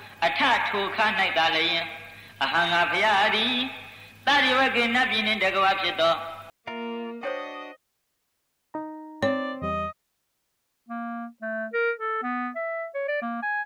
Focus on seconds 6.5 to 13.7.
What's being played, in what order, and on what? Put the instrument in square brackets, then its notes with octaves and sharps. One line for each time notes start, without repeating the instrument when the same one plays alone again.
[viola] A#3 [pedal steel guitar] F4 A#4 [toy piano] E5
[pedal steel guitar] D4 F#4 [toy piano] C5 C#5 G5 [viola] D#5
[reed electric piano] D#4 A#5
[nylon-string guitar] C4 [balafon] C#5 [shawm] D5
[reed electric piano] E2 G3 [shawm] D#5
[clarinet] A#3
A3
A#4
A4
B3
E5
C#5
D5
A#3
G#5